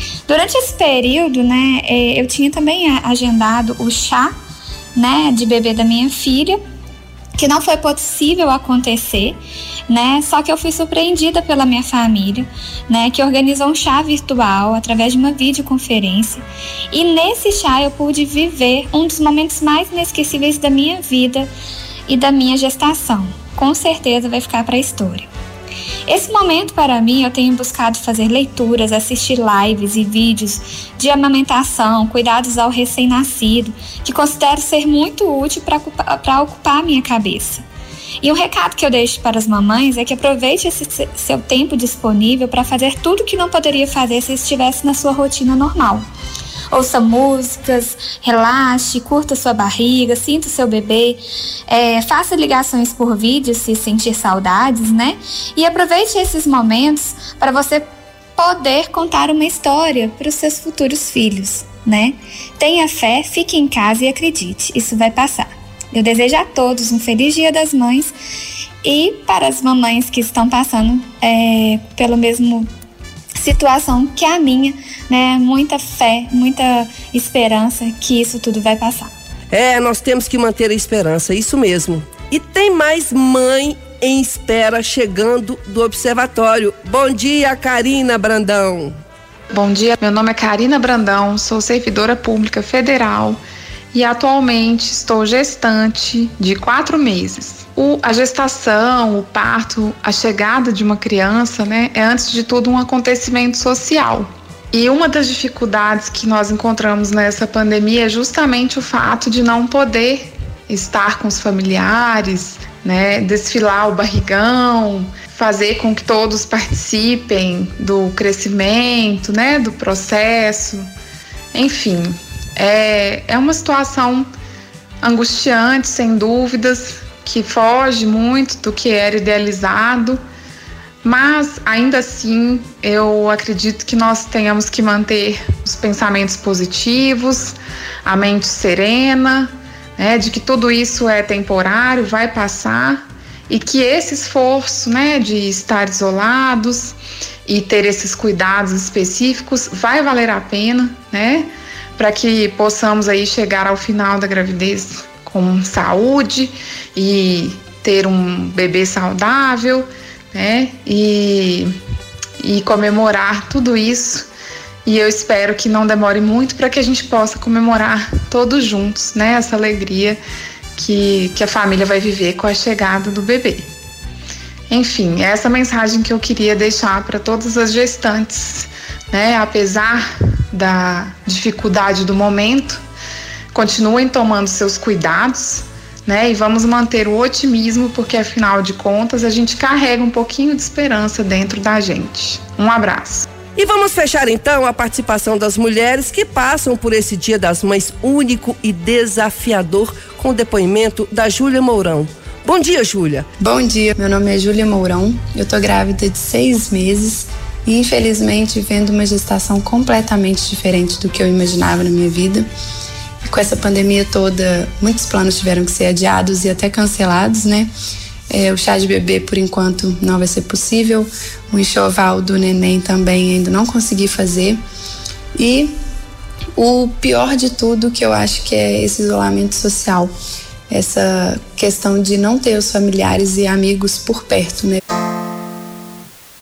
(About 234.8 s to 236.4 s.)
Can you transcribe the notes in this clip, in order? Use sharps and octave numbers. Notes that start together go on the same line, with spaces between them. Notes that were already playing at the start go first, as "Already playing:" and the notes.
F3 A3 C4 D#4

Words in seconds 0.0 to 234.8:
Durante esse período, né, é, eu tinha também agendado o chá né, de bebê da minha filha, que não foi possível acontecer, né? Só que eu fui surpreendida pela minha família, né? Que organizou um chá virtual através de uma videoconferência. E nesse chá eu pude viver um dos momentos mais inesquecíveis da minha vida e da minha gestação. Com certeza vai ficar para a história. Esse momento para mim eu tenho buscado fazer leituras, assistir lives e vídeos de amamentação, cuidados ao recém-nascido, que considero ser muito útil para ocupar a minha cabeça. E o recado que eu deixo para as mamães é que aproveite esse seu tempo disponível para fazer tudo que não poderia fazer se estivesse na sua rotina normal. Ouça músicas, relaxe, curta sua barriga, sinta o seu bebê, é, faça ligações por vídeo se sentir saudades, né? E aproveite esses momentos para você poder contar uma história para os seus futuros filhos, né? Tenha fé, fique em casa e acredite, isso vai passar. Eu desejo a todos um feliz Dia das Mães e para as mamães que estão passando é, pelo mesmo situação que a minha, né? Muita fé, muita esperança que isso tudo vai passar. É, nós temos que manter a esperança, isso mesmo. E tem mais mãe em espera chegando do observatório. Bom dia, Karina Brandão. Bom dia, meu nome é Karina Brandão, sou servidora pública federal e atualmente estou gestante de quatro meses. O, a gestação, o parto, a chegada de uma criança, né, é antes de tudo um acontecimento social. E uma das dificuldades que nós encontramos nessa pandemia é justamente o fato de não poder estar com os familiares, né, desfilar o barrigão, fazer com que todos participem do crescimento, né, do processo. Enfim, é, é uma situação angustiante, sem dúvidas, que foge muito do que era idealizado, mas ainda assim eu acredito que nós tenhamos que manter os pensamentos positivos, a mente serena, né, de que tudo isso é temporário, vai passar e que esse esforço né, de estar isolados e ter esses cuidados específicos vai valer a pena, né? Para que possamos aí chegar ao final da gravidez com saúde e ter um bebê saudável, né? E, e comemorar tudo isso. E eu espero que não demore muito para que a gente possa comemorar todos juntos, né? Essa alegria que, que a família vai viver com a chegada do bebê. Enfim, essa mensagem que eu queria deixar para todas as gestantes, né? Apesar da dificuldade do momento, continuem tomando seus cuidados, né? E vamos manter o otimismo, porque afinal de contas a gente carrega um pouquinho de esperança dentro da gente. Um abraço. E vamos fechar então a participação das mulheres que passam por esse Dia das Mães único e desafiador com o depoimento da Júlia Mourão. Bom dia, Júlia. Bom dia, meu nome é Júlia Mourão, eu tô grávida de seis meses e infelizmente vendo uma gestação completamente diferente do que eu imaginava na minha vida. E com essa pandemia toda, muitos planos tiveram que ser adiados e até cancelados, né? É, o chá de bebê, por enquanto, não vai ser possível. O enxoval do neném também ainda não consegui fazer. E o pior de tudo, que eu acho que é esse isolamento social. Essa questão de não ter os familiares e amigos por perto, né?